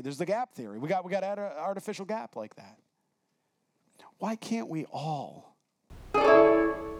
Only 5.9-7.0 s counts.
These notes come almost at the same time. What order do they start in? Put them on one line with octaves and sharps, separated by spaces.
G#4 D5 A4 C#5 E4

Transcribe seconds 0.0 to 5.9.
There's the gap theory. We got, we got to add an artificial gap like that. Why can't we all